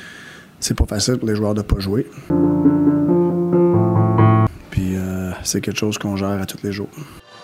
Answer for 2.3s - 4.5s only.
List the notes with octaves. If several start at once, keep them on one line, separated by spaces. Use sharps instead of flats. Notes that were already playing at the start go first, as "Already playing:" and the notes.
Already playing: F#2 D3 F3
D3
D3
D3
F3
F3
F3
A2
A2
A2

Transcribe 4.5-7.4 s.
Puis euh, c'est quelque chose qu'on gère à tous les jours.